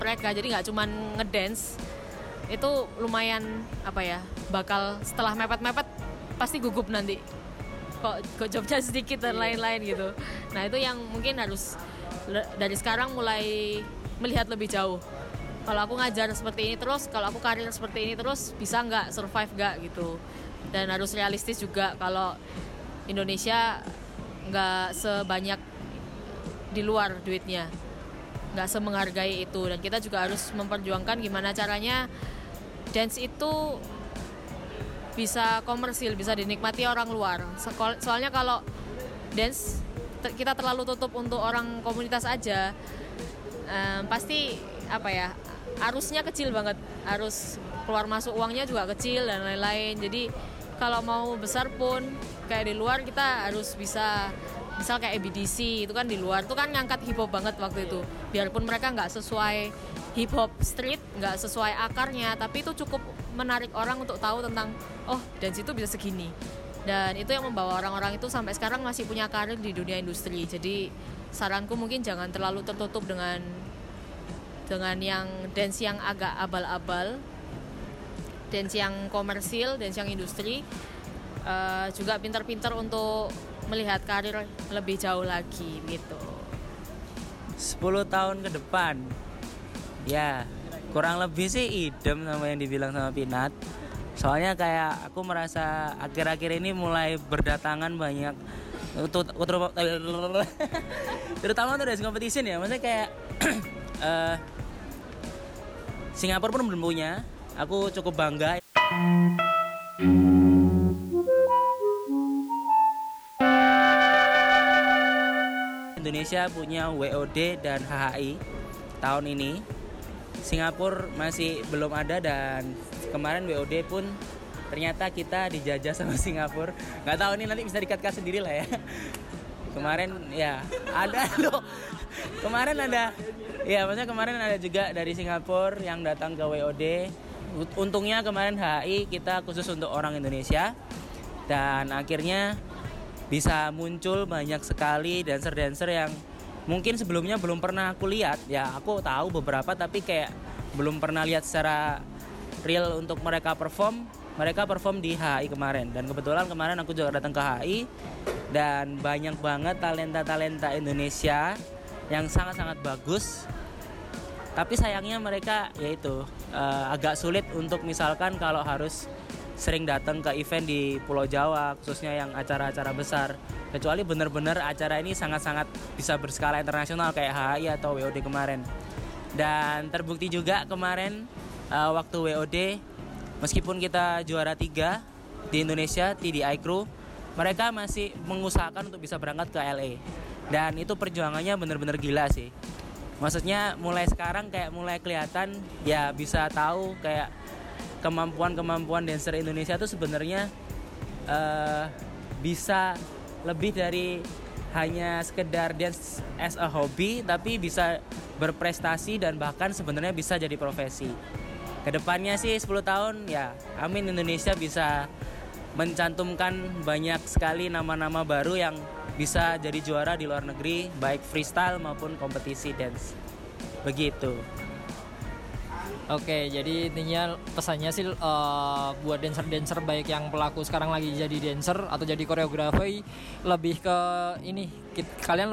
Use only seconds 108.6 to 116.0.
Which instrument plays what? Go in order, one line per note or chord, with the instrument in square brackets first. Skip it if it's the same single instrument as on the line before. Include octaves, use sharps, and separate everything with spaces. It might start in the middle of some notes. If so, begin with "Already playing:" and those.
[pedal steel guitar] D#5 B5
F3
E5
[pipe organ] F2 F#3 [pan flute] C#4
[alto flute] F4
C5
B5
G#4
C#4
A#5
A5
[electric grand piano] C4 [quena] D5 [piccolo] F#5 [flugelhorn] G5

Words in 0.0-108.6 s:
mereka jadi nggak cuman ngedance itu lumayan apa ya bakal setelah mepet-mepet pasti gugup nanti kok kok jobnya sedikit dan lain-lain gitu. Nah itu yang mungkin harus dari sekarang mulai melihat lebih jauh. Kalau aku ngajar seperti ini terus kalau aku karir seperti ini terus bisa nggak survive nggak gitu? Dan harus realistis juga kalau Indonesia nggak sebanyak di luar duitnya. Nggak semenghargai itu. Dan kita juga harus memperjuangkan gimana caranya dance itu bisa komersil bisa dinikmati orang luar. Soalnya kalau dance te- kita terlalu tutup untuk orang komunitas aja. Em, pasti apa ya arusnya kecil banget. Arus keluar masuk uangnya juga kecil dan lain-lain. Jadi kalau mau besar pun kayak di luar kita harus bisa misal kayak EBDC itu kan di luar. Itu kan ngangkat hip hop banget waktu itu. Biarpun mereka nggak sesuai hip hop street nggak sesuai akarnya tapi itu cukup menarik orang untuk tahu tentang oh dance itu bisa segini. Dan itu yang membawa orang-orang itu sampai sekarang masih punya karir di dunia industri. Jadi saranku mungkin jangan terlalu tertutup dengan dengan yang dance yang agak abal-abal dance yang komersil dance yang industri Eh, juga pintar-pintar untuk melihat karir lebih jauh lagi gitu. 10 tahun ke depan. Ya kurang lebih sih idem sama yang dibilang sama Pinat. Soalnya kayak aku merasa akhir-akhir ini mulai berdatangan banyak. Untuk terutama untuk dance competition ya. Maksudnya kayak eh, Singapura pun belum punya. Aku cukup bangga